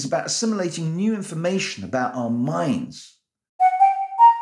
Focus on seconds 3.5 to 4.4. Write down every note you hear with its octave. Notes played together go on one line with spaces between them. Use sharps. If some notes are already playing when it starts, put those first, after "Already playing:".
F#5
G5
A#5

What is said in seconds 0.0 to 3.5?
about assimilating new information about our minds,